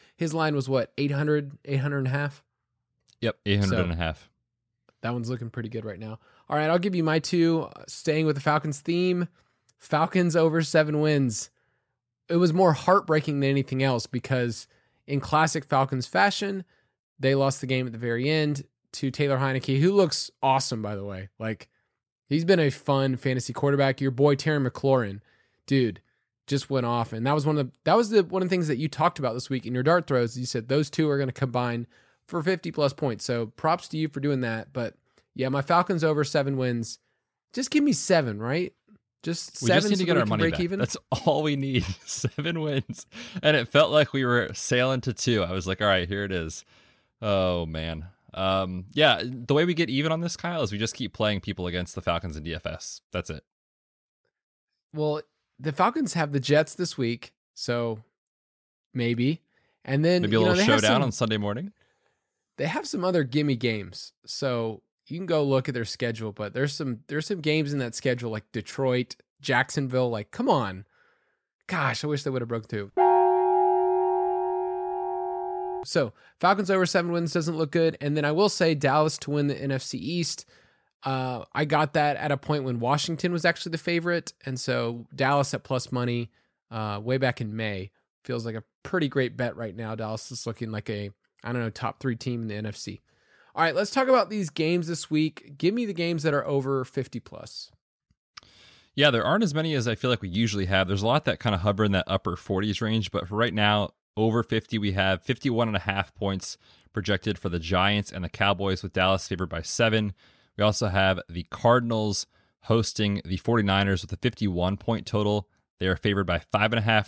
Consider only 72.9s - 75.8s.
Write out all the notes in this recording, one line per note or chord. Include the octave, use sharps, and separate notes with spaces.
F#4 F5 G5 G#5 A#5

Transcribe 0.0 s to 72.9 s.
his line was what 800, 800 and a half. Yep, 800 so, and a half. That one's looking pretty good right now. All right, I'll give you my two. Uh, staying with the Falcons theme, Falcons over seven wins. It was more heartbreaking than anything else because in classic Falcons fashion, they lost the game at the very end to Taylor Heinicke, who looks awesome, by the way. Like He's been a fun fantasy quarterback. Your boy Terry McLaurin, dude, just went off, and that was one of the that was the one of the things that you talked about this week in your dart throws. You said those two are going to combine for 50 plus points. So props to you for doing that. But yeah, my Falcons over seven wins. Just give me seven, right? Just we seven. just need to get our money back. Even. That's all we need. seven wins, and it felt like we were sailing to two. I was like, all right, here it is. Oh man, um, yeah, the way we get even on this, Kyle, is we just keep playing people against the Falcons and DFS. That's it. Well, the Falcons have the Jets this week, so maybe, and then maybe a little know, showdown some, on Sunday morning. They have some other gimme games, so you can go look at their schedule. But there's some there's some games in that schedule like Detroit, Jacksonville. Like, come on, gosh, I wish they would have broke through.